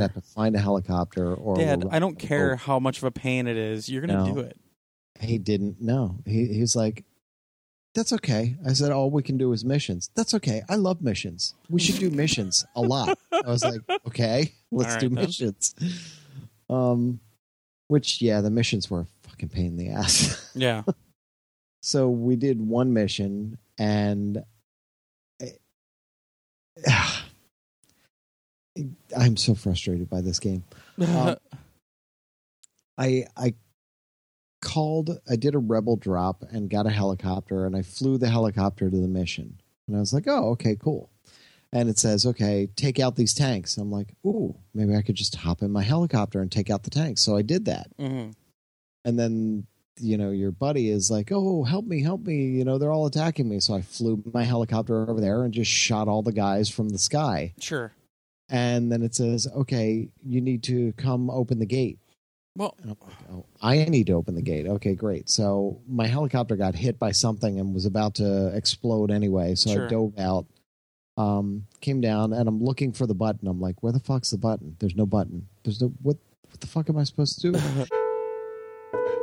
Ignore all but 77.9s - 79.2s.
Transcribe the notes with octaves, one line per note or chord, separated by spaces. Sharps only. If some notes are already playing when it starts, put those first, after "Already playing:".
Already playing: A4 B4
A4 B4
A#4